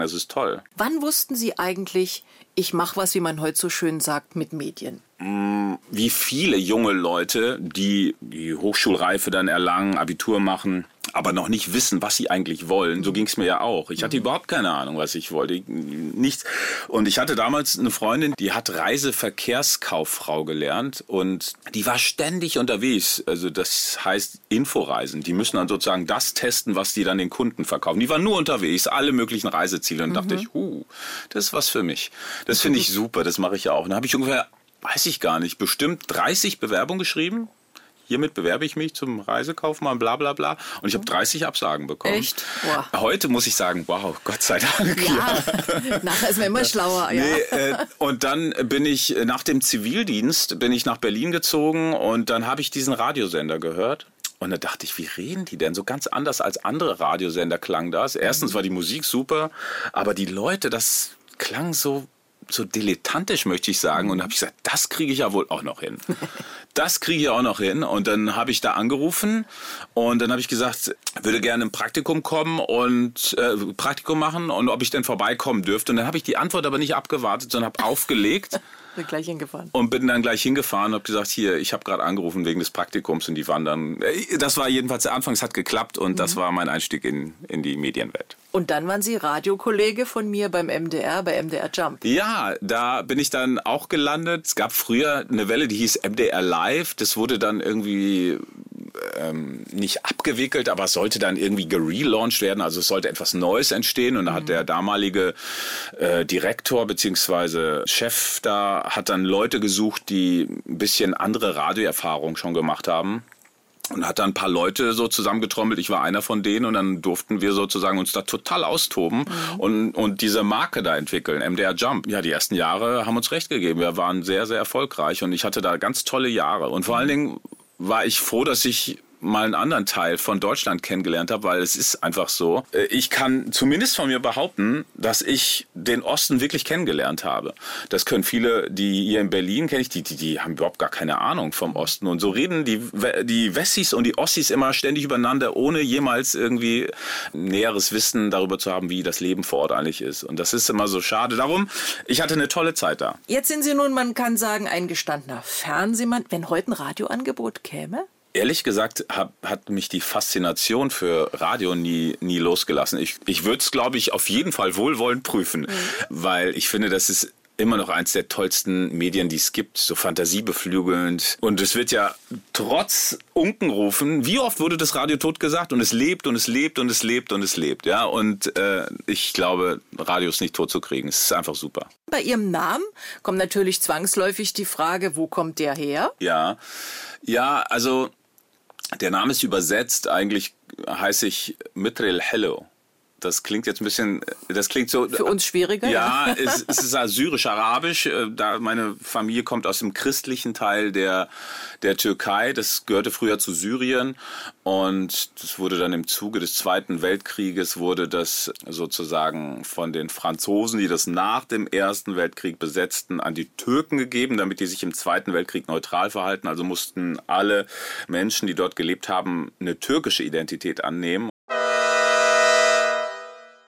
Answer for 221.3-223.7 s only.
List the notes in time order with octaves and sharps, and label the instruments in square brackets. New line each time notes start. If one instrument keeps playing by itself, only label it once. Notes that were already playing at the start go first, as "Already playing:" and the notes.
[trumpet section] A#3 G4 B4 D#5 E5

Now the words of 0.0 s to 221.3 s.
Das ist toll. Wann wussten Sie eigentlich, ich mache was, wie man heute so schön sagt, mit Medien? Mm, wie viele junge Leute, die die Hochschulreife dann erlangen, Abitur machen, aber noch nicht wissen, was sie eigentlich wollen. So ging es mir ja auch. Ich hatte mhm. überhaupt keine Ahnung, was ich wollte. Nichts. Und ich hatte damals eine Freundin, die hat Reiseverkehrskauffrau gelernt und die war ständig unterwegs. Also das heißt Inforeisen. Die müssen dann sozusagen das testen, was die dann den Kunden verkaufen. Die war nur unterwegs, alle möglichen Reiseziele. Und mhm. dachte ich, uh, das ist was für mich. Das finde ich super. Das mache ich ja auch. Und dann habe ich ungefähr weiß ich gar nicht, bestimmt 30 Bewerbungen geschrieben hiermit bewerbe ich mich zum Reisekaufmann, bla bla bla. Und ich habe 30 Absagen bekommen. Echt? Wow. Heute muss ich sagen, wow, Gott sei Dank. Ja, nachher ist man immer schlauer. Ja. Nee, äh, und dann bin ich nach dem Zivildienst, bin ich nach Berlin gezogen und dann habe ich diesen Radiosender gehört. Und da dachte ich, wie reden die denn? So ganz anders als andere Radiosender klang das. Erstens war die Musik super, aber die Leute, das klang so so dilettantisch, möchte ich sagen. Und habe ich gesagt, das kriege ich ja wohl auch noch hin. Das kriege ich auch noch hin. Und dann habe ich da angerufen und dann habe ich gesagt, würde gerne ein Praktikum kommen und äh, Praktikum machen und ob ich denn vorbeikommen dürfte. Und dann habe ich die Antwort aber nicht abgewartet, sondern habe aufgelegt. Bin gleich hingefahren. Und bin dann gleich hingefahren und habe gesagt, hier, ich habe gerade angerufen wegen des Praktikums und die waren dann, äh, das war jedenfalls der Anfang, es hat geklappt und mhm. das war mein Einstieg in, in die Medienwelt. Und dann waren Sie Radiokollege von mir beim MDR, bei MDR Jump. Ja, da bin ich dann auch gelandet. Es gab früher eine Welle, die hieß MDR Live. Das wurde dann irgendwie ähm, nicht abgewickelt, aber es sollte dann irgendwie gelauncht werden. Also es sollte etwas Neues entstehen. Und da hat mhm. der damalige äh, Direktor beziehungsweise Chef da hat dann Leute gesucht, die ein bisschen andere Radioerfahrung schon gemacht haben und hat dann ein paar Leute so zusammengetrommelt. Ich war einer von denen und dann durften wir sozusagen uns da total austoben mhm. und, und diese Marke da entwickeln, MDR Jump. Ja, die ersten Jahre haben uns recht gegeben. Wir waren sehr, sehr erfolgreich und ich hatte da ganz tolle Jahre. Und vor allen Dingen war ich froh, dass ich mal einen anderen Teil von Deutschland kennengelernt habe, weil es ist einfach so. Äh, ich kann zumindest von mir behaupten, dass ich den Osten wirklich kennengelernt habe. Das können viele, die hier in Berlin kenne ich, die, die, die haben überhaupt gar keine Ahnung vom Osten. Und so reden die, die Wessis und die Ossis immer ständig übereinander, ohne jemals irgendwie näheres Wissen darüber zu haben, wie das Leben vor Ort eigentlich ist. Und das ist immer so schade. Darum, ich hatte eine tolle Zeit da. Jetzt sind Sie nun, man kann sagen, ein gestandener Fernsehmann. Wenn heute ein Radioangebot käme? Ehrlich gesagt hab, hat mich die Faszination für Radio nie, nie losgelassen. Ich, ich würde es, glaube ich, auf jeden Fall wohlwollend prüfen, mhm. weil ich finde, das ist immer noch eins der tollsten Medien, die es gibt, so fantasiebeflügelnd. Und es wird ja trotz Unkenrufen, wie oft wurde das Radio tot gesagt? Und es lebt und es lebt und es lebt und es lebt. Ja, und äh, ich glaube, Radio ist nicht tot zu kriegen. Es ist einfach super. Bei Ihrem Namen kommt natürlich zwangsläufig die Frage, wo kommt der her? Ja, ja, also der Name ist übersetzt. Eigentlich heiße ich Mitril Hello. Das klingt jetzt ein bisschen, das klingt so. Für uns schwieriger. Ja, es, es ist assyrisch-arabisch. Äh, da meine Familie kommt aus dem christlichen Teil der, der Türkei. Das gehörte früher zu Syrien. Und das wurde dann im Zuge des Zweiten Weltkrieges wurde das sozusagen von den Franzosen, die das nach dem Ersten Weltkrieg besetzten, an die Türken gegeben, damit die sich im Zweiten Weltkrieg neutral verhalten. Also mussten alle Menschen, die dort gelebt haben, eine türkische Identität annehmen.